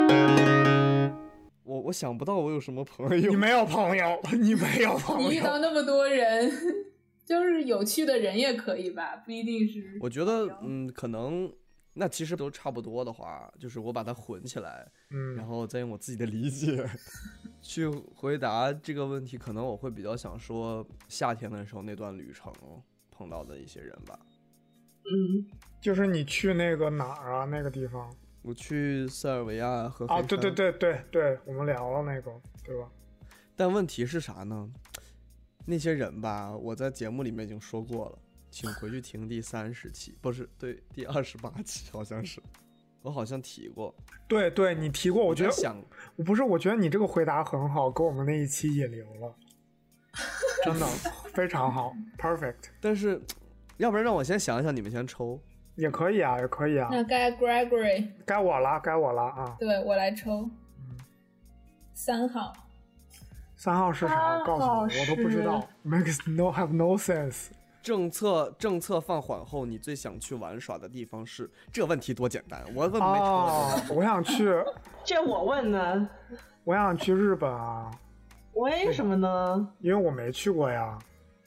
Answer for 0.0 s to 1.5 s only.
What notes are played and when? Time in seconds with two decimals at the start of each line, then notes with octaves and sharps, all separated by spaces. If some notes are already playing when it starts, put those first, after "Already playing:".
Already playing: D#4 F#4
0.09 C#3 C#4
0.28 C#3
0.37 D#5
0.46 C#3
0.65 C#3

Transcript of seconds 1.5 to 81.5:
我我想不到我有什么朋友。你没有朋友， 你没有朋友你遇。到那么多人，就是有趣的人也可以吧，不一定是。我觉得，嗯，可能那其实都差不多的话，就是我把它混起来，嗯然嗯，后再用我自己的理解去回答这个问题，可能我会比较想说夏天的时候那段旅程碰到的一些人吧。嗯，就是你去那个哪儿啊？那个地方我去塞尔维亚和啊？对对，对对对，我们聊了那个，对吧？但问题是啥呢？那些人吧，我在节目里面已经说过了，请回去听第三十期，不是对第二十八期，好像是，我好像提过。对对，你提过，我觉得在想，我不是，我觉得你这个回答很好，跟我们那一期引流了，真的 非常好，perfect，但是 要不然让我先想一想，你们先抽。也可以啊，也可以啊，那该 Gregory，该我了，该我了啊！对我来抽。三号，三号是啥？告诉号我，我都不知道，makes no have no sense。政策政策放缓后，你最想去玩耍的地方是？这问题多简单，我问没抽。哦，我想去，这我问呢，我想去日本啊，为什么呢？因为我没去过呀。